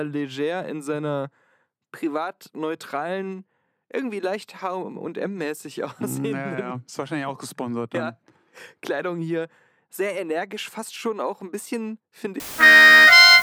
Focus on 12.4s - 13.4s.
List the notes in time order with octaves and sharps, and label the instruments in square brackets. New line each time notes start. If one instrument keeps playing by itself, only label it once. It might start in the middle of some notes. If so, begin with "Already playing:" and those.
[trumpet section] A#3 D#4 D#5
F5 F#5 C6